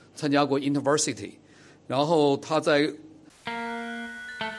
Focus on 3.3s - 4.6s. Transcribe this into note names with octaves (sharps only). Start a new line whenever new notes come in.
A#3 B6
F#6
F#6
F#6
A6
A3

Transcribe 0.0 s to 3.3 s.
参加过 University，然后他在